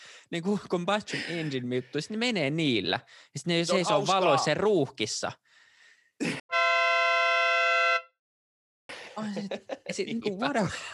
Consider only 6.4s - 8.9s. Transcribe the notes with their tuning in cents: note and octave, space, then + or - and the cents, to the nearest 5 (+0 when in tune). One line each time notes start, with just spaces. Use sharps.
C5 -25 E5 +45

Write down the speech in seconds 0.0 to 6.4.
niin kuin combustion engine juttu, ja ne menee niillä. Ja sitten ne seisoo valoissa ruuhkissa.